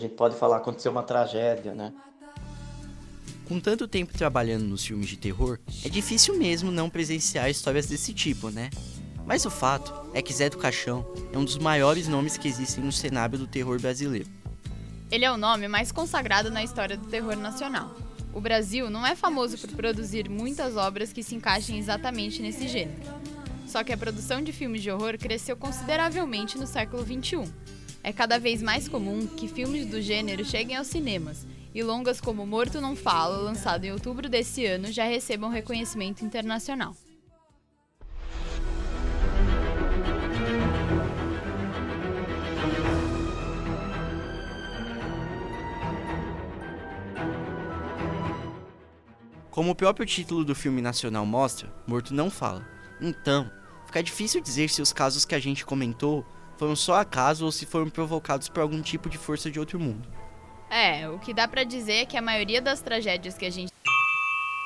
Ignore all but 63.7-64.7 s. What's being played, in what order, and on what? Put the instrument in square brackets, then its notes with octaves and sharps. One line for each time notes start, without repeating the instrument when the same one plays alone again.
[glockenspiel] C#6 D#6 D7 E7 F7